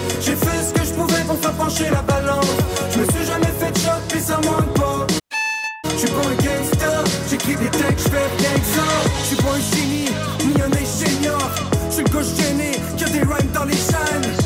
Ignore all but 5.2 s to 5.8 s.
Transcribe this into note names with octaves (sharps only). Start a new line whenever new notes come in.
A5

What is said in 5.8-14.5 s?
J'suis pas un gangster, j'écris des textes, j'fais gangster J'suis pas un génie, ni un ingénieur. J'suis le gauche gêné, qui a des rhymes dans les chaînes.